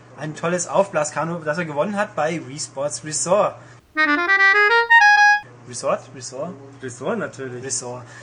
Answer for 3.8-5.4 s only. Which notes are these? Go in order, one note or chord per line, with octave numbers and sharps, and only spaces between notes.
D#4
D4
F4
G4
G4
G#4
A#4
A#5
G#5
G#5